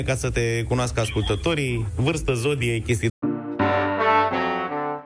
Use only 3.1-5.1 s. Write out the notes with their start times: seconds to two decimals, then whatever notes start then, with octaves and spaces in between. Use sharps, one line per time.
3.22 A#2 D3
3.59 B1 G2 D3
3.98 A3
4.31 F2 F#3 C4
4.68 D3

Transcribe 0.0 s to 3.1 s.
ca să te cunoască ascultătorii Vârstă, zodie, chestii